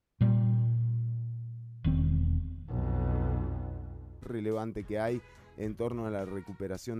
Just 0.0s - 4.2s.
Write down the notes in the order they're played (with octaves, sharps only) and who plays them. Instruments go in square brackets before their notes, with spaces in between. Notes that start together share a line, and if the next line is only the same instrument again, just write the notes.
[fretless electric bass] A#2 G3
E1 D#3 C4
[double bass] B1 F2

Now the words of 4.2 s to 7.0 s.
relevante que hay en torno a la recuperación